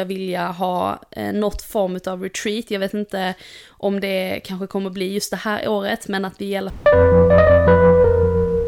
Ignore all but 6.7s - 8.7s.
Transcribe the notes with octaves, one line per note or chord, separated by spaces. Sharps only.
D5
F2 B4
F3
F2 D5
D#5
F2 D5
F3 B4
F2
F2 A#4
F3
D2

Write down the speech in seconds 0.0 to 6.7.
jag vilja ha eh, något form av retreat. Jag vet inte om det kanske kommer bli just det här året, men att vi i alla